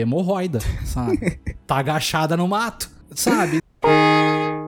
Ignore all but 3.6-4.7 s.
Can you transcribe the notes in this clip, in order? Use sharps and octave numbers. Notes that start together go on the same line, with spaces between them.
D#3 G#4 A#4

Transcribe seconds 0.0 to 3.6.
Hemorroida, sabe? tá agachada no mato, sabe?